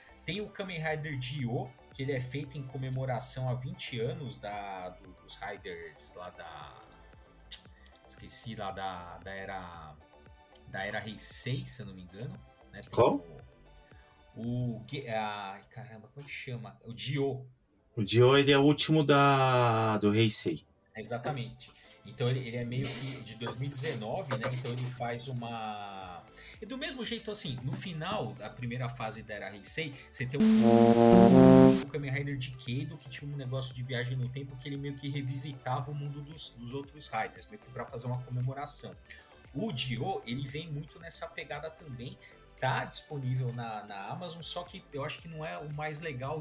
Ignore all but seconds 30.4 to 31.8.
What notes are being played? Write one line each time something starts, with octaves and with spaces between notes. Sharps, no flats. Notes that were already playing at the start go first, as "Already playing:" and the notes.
Already playing: A3
A#2
A#2 A#3
F#3
G3
C3 F#3
G3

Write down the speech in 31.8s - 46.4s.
o Kamen Rider de Keido, que tinha um negócio de viagem no tempo que ele meio que revisitava o mundo dos, dos outros Riders, meio que pra fazer uma comemoração. O Dio, ele vem muito nessa pegada também tá disponível na, na Amazon, só que eu acho que não é o mais legal